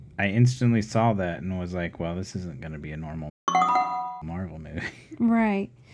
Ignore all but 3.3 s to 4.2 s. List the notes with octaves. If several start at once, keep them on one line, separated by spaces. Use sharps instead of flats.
C#6
F#5
D#6
B5
F#5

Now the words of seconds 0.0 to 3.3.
I instantly saw that and was like, well, this isn't going to be a normal